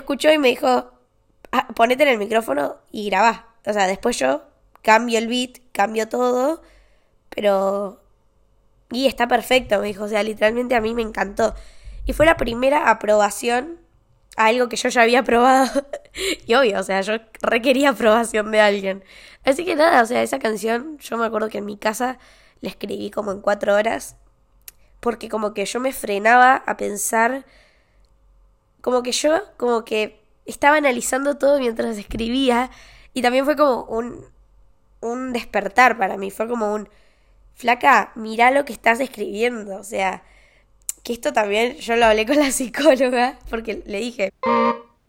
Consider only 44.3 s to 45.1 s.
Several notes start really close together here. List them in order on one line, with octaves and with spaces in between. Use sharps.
C5 A#3 D5